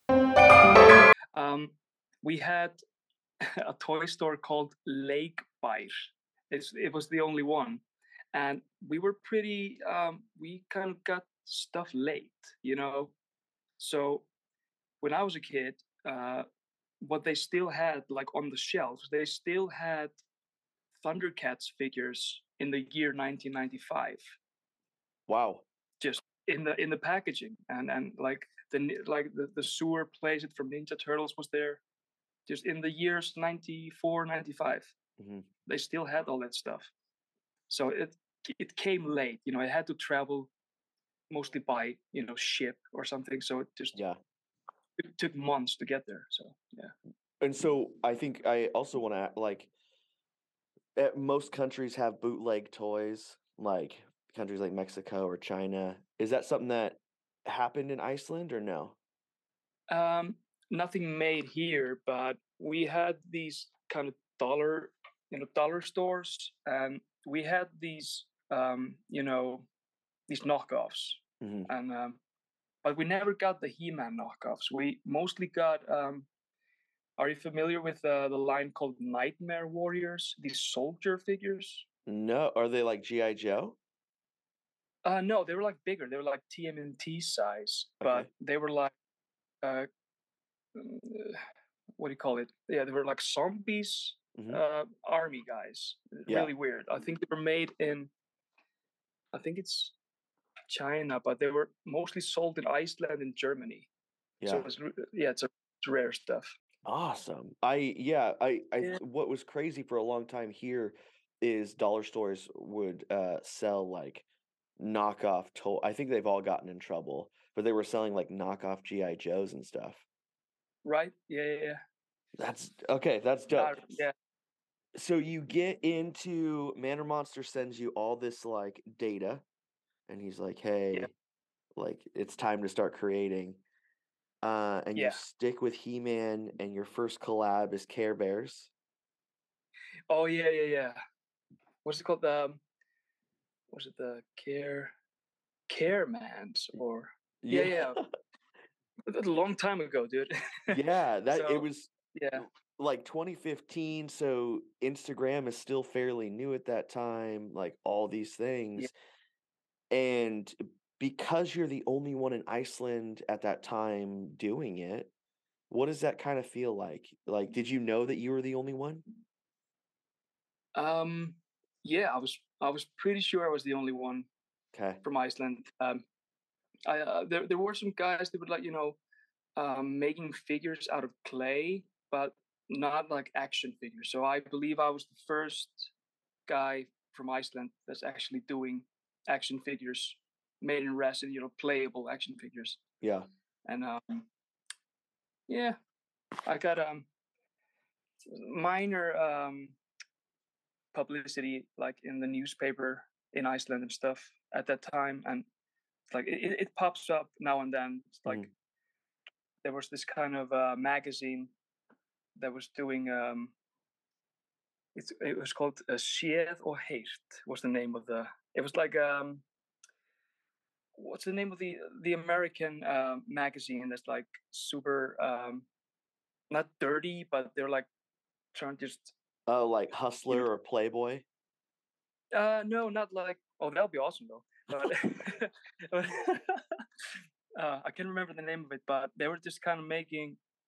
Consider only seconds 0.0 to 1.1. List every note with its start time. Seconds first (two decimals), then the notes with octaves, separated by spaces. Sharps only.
0.09 C4
0.36 D5 F#5 G5 D7
0.50 F5 G#5 D6 D#6
0.63 G3
0.75 A4 C5 C#5 E5
0.89 C6 D6 F6 G#6 B6 D7